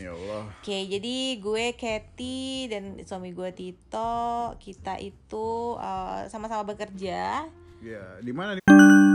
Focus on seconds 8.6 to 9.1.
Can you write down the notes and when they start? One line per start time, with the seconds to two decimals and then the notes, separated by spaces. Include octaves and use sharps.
8.68 G3 D4 G6
8.79 F#6
8.90 F#6